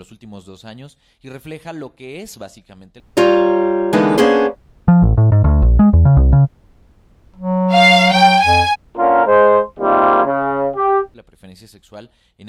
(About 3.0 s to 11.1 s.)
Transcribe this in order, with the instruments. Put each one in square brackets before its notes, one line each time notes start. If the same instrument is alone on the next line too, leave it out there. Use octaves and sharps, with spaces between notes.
[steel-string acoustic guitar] G3 F4 C#5 A#5
D3 E3 G#3 A#3 B3 D#4
A#3 B3 C#4 D4 G#4 C5
[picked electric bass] F3
A1
A2
G#2
D2
A#1
G#3
E2
C#3
C2
C#3
[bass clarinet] F#3
[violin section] F5
[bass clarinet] F#3 [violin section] G5
[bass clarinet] F2 [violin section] G#5
[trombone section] D3 A#3 C#4 F4 A#4
G#3 C5
G#2 C3 D#3 G3 A#3 F4
C#3
G4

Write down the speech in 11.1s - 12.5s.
la preferencia sexual en